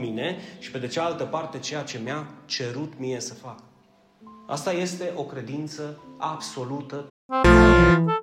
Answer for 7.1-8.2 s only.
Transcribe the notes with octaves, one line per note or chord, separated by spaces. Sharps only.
C4
B1 F3 A3 F4
E3
A4